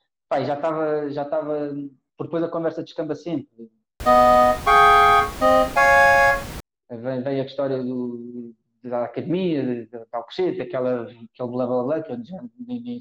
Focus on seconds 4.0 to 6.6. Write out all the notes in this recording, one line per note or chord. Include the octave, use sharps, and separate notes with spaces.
B3 D#5
G#4 F5 G5 C#6
C4 D#5
C#5 F5 G#5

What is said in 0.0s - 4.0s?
pá, já estava, já estava, porque depois a conversa descamba sempre,